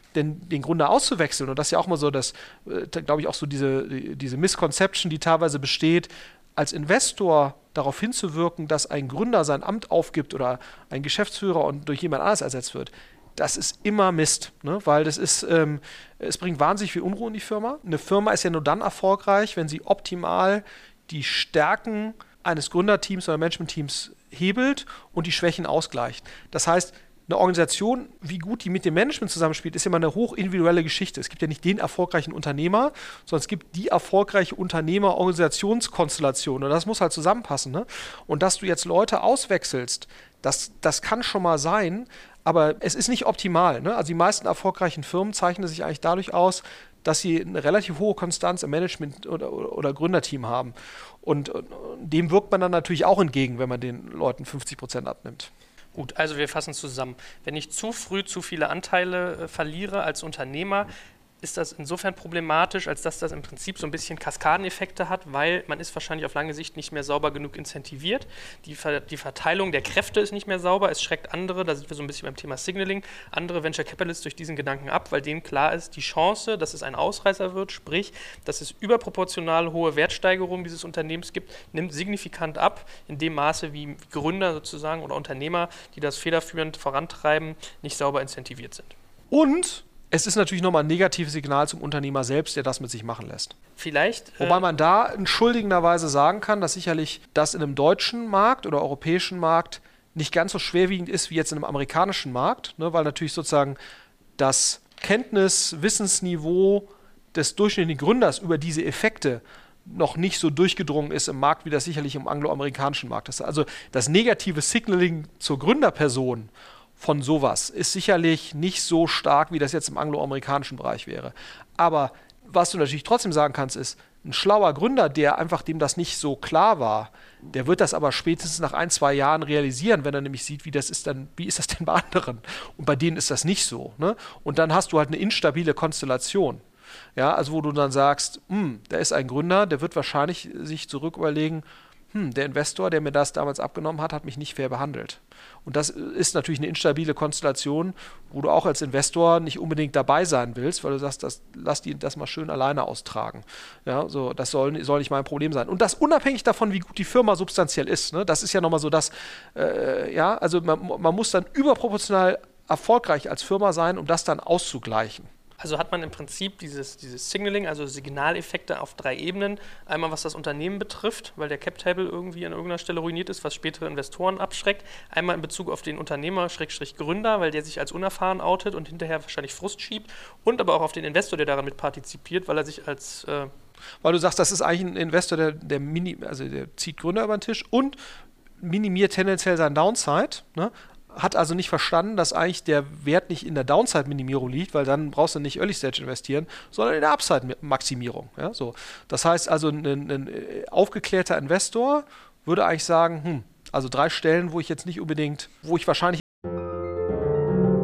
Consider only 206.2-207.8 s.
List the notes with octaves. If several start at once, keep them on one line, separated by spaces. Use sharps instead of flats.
F2
D#6
F4
C7
A4
C#2
D3
A#5
B1
C3